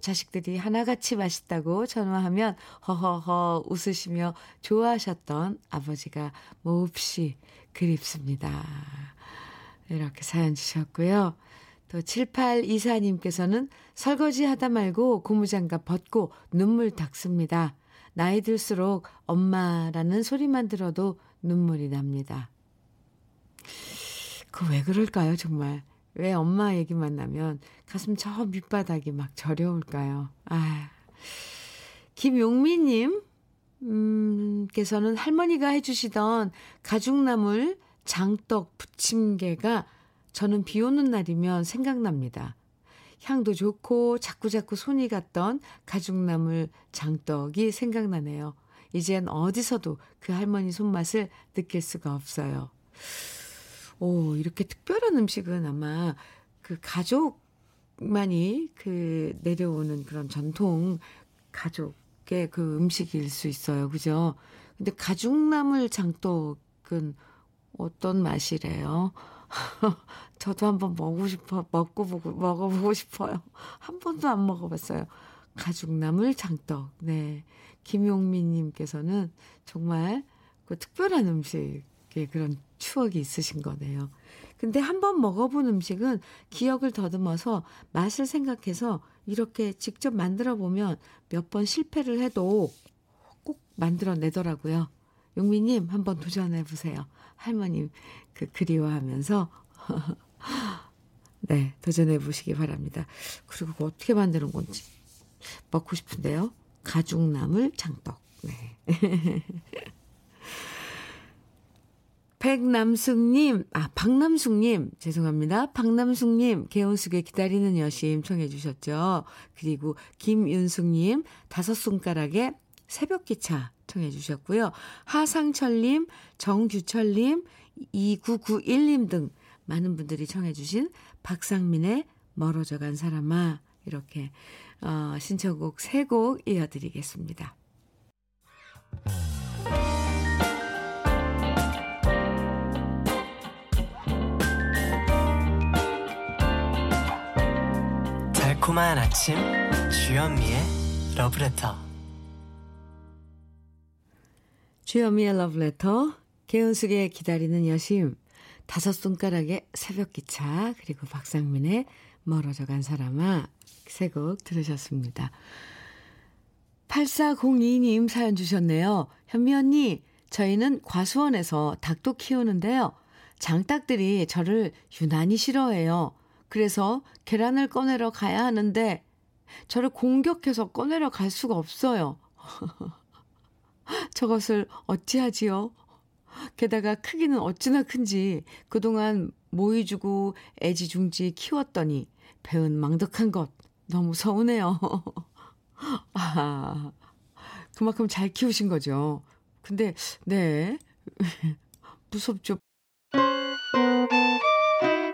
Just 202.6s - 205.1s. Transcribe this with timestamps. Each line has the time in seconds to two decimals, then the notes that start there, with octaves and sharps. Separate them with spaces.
203.14 C#4 C5 F#6
203.74 B3 A#4 C5
204.11 B3 A5
204.43 D#5 D6
204.82 D#4 E4 F#4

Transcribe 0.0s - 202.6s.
자식들이 하나같이 맛있다고 전화하면 허허허 웃으시며 좋아하셨던 아버지가 몹시 그립습니다. 이렇게 사연 주셨고요. 또 7824님께서는 설거지 하다 말고 고무장갑 벗고 눈물 닦습니다. 나이 들수록 엄마라는 소리만 들어도 눈물이 납니다. 그왜 그럴까요, 정말. 왜 엄마 얘기만 나면 가슴 저 밑바닥이 막 저려올까요? 아. 김용미님, 음, 께서는 할머니가 해주시던 가죽나물 장떡 부침개가 저는 비 오는 날이면 생각납니다. 향도 좋고 자꾸자꾸 손이 갔던 가죽나물 장떡이 생각나네요. 이젠 어디서도 그 할머니 손맛을 느낄 수가 없어요. 오, 이렇게 특별한 음식은 아마 그 가족만이 그 내려오는 그런 전통 가족의 그 음식일 수 있어요. 그죠? 근데 가죽나물 장떡은 어떤 맛이래요? 저도 한번 먹고 싶어, 먹고 보고, 먹어보고 싶어요. 한 번도 안 먹어봤어요. 가죽나물 장떡. 네. 김용민님께서는 정말 그 특별한 음식의 그런 추억이 있으신 거네요. 근데 한번 먹어본 음식은 기억을 더듬어서 맛을 생각해서 이렇게 직접 만들어 보면 몇번 실패를 해도 꼭 만들어내더라고요. 용미님 한번 도전해 보세요. 할머님 그 그리워하면서 네 도전해 보시기 바랍니다. 그리고 그 어떻게 만드는 건지 먹고 싶은데요. 가죽나물 장떡. 네. 백남숙님, 아, 박남숙님, 죄송합니다. 박남숙님, 개운숙에 기다리는 여심 청해주셨죠. 그리고 김윤숙님, 다섯 손가락에 새벽기차 청해주셨고요. 하상철님, 정규철님, 2991님 등 많은 분들이 청해주신 박상민의 멀어져 간 사람아, 이렇게, 어, 신청곡 세곡 이어드리겠습니다. 달콤한 아침 주현미의 러브레터 주현미의 러브레터 개은숙의 기다리는 여심 다섯 손가락의 새벽기차 그리고 박상민의 멀어져 간 사람아 세곡 들으셨습니다. 8402님 사연 주셨네요. 현미 언니 저희는 과수원에서 닭도 키우는데요. 장닭들이 저를 유난히 싫어해요. 그래서 계란을 꺼내러 가야 하는데 저를 공격해서 꺼내러 갈 수가 없어요. 저것을 어찌하지요? 게다가 크기는 어찌나 큰지 그동안 모이주고 애지중지 키웠더니 배은 망덕한 것 너무 서운해요. 아, 그만큼 잘 키우신 거죠. 근데, 네. 무섭죠,